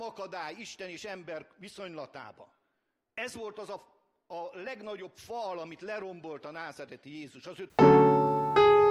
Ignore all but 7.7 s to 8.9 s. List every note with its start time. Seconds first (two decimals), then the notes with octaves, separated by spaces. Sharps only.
7.79 D3 F#3 A3 C#4 A4
8.56 G#4